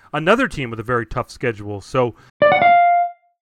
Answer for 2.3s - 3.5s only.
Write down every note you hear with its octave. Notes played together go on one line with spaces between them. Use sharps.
D5
F#5
F5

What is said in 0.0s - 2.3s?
Another team with a very tough schedule. So